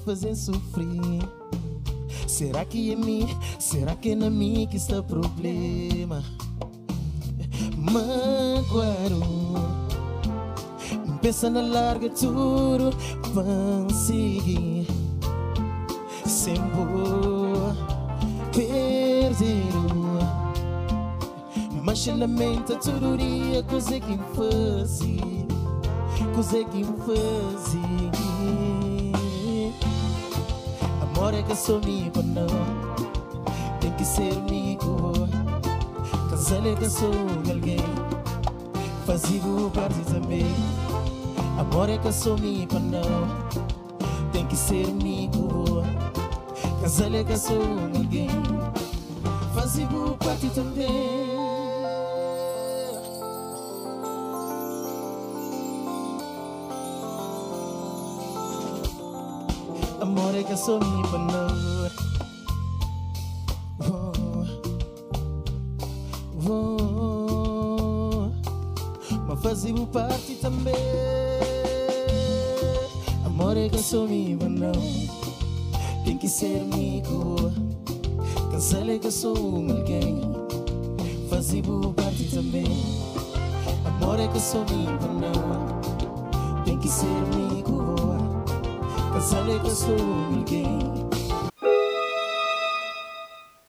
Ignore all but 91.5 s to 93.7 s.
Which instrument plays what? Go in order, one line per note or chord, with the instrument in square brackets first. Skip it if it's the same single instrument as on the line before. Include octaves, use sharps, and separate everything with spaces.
[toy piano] D4 G#4 B4 [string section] E5 D#6